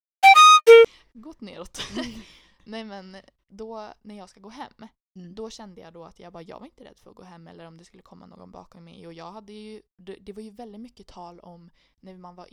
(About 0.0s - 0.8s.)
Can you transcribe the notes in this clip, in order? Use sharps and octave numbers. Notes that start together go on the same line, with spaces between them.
G5
D#6
A#4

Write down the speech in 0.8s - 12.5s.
Gått neråt. Nej men då när jag ska gå hem, Mm. då kände jag då att jag bara, jag var inte rädd för att gå hem eller om det skulle komma någon bakom mig. Och jag hade ju, det, det var ju väldigt mycket tal om när man var